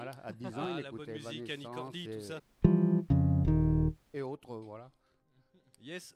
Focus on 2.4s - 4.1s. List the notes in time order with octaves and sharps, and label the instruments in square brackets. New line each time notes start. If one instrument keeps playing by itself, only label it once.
[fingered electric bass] E3 F3 G3
F2 C#3
D#1 D#3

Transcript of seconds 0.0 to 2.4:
Voilà, à 10 ans, Ah, ils la bonne musique, Annie Cordy, et, tout ça.